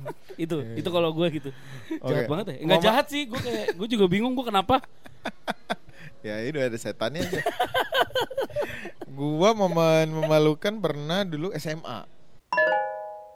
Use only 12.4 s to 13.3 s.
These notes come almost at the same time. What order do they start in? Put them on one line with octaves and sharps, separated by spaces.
B5 D#5 B4 C5 G#5